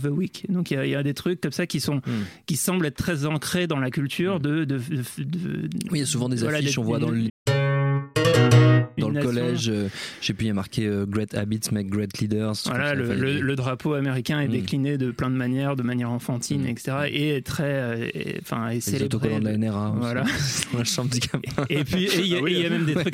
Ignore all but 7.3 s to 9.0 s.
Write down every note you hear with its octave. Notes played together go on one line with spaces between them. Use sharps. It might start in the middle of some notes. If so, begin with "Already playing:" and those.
C#3
D#3
E3
B2 D#3
B2 D#3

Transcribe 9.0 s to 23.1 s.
dans le une nation. collège, euh, je sais plus, il y a marqué euh, Great Habits make Great Leaders. Voilà, le, le- le drapeau américain est décliné de plein de manières, de manière enfantine, etc. Et est très, euh, et- enfin, est les célébré. autocollants de la NRA. Voilà. dans la chambre du gamin. Et puis, et il y, a- Ah oui, il y a même des ouais, trucs